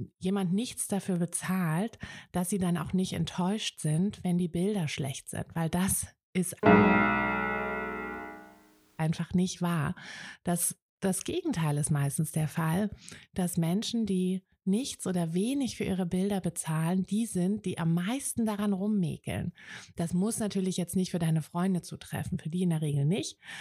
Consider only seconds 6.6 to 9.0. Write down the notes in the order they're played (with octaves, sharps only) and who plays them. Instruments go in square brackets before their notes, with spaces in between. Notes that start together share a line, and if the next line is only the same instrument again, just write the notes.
[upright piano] B1 G#3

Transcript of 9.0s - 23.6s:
einfach nicht wahr. Das, das Gegenteil ist meistens der Fall, dass Menschen, die nichts oder wenig für ihre Bilder bezahlen, die sind, die am meisten daran rummäkeln. Das muss natürlich jetzt nicht für deine Freunde zutreffen, für die in der Regel nicht.